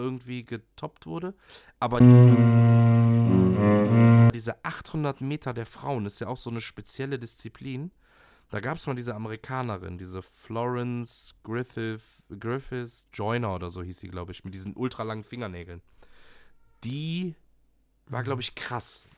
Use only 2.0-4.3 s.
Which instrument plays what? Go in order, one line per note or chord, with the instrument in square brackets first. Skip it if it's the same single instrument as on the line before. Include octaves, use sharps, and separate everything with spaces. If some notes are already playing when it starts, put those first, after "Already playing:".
Already playing: [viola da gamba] B2
A#2
F#2
G#2
A#2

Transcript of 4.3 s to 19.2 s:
diese 800 Meter der Frauen ist ja auch so eine spezielle Disziplin. Da gab es mal diese Amerikanerin, diese Florence Griffith, Griffiths Joyner oder so hieß sie, glaube ich, mit diesen ultralangen Fingernägeln. Die war, glaube ich, krass.